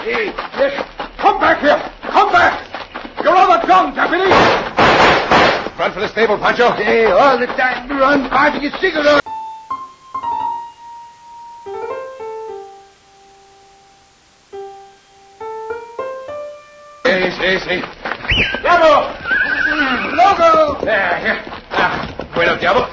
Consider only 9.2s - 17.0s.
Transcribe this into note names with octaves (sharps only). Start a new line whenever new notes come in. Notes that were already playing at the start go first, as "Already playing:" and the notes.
A5
C6
C6
A#5
A5
A#5
G4
A4
A#4
C5
A4
G4
G4
A4
A#4
C5
D5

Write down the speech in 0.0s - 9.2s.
Yes. Come back here. Come back. You're on the gun, deputy. Run for the stable, Pancho. Hey, all the time run, Pancho gets sick of those.